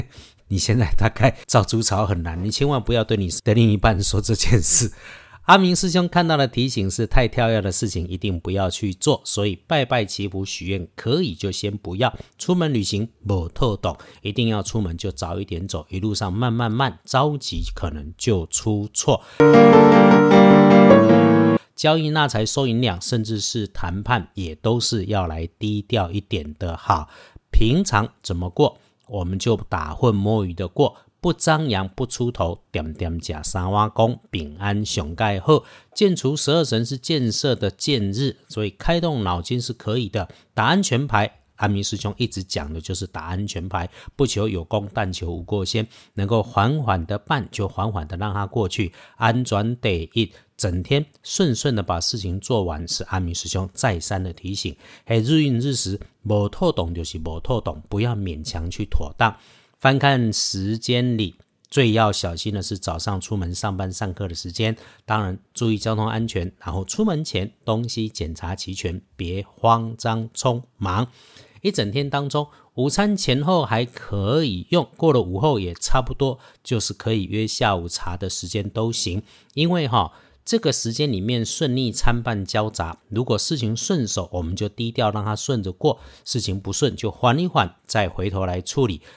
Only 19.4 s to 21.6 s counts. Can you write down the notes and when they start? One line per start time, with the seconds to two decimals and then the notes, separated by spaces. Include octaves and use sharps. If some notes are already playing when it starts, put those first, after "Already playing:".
Already playing: D3 A#4
19.53 G3 A#3
19.73 D3 A4
19.92 G3 A#3
20.11 D3 A#4
20.31 G3 A#3
20.50 D3
20.70 G3 A#3
20.89 A2 C#5
21.09 E3 A#3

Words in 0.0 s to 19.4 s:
你现在大概造猪槽很难，你千万不要对你的另一半说这件事。阿明师兄看到的提醒是太跳跃的事情一定不要去做，所以拜拜祈福许愿可以就先不要。出门旅行不透懂，一定要出门就早一点走，一路上慢慢慢，着急可能就出错。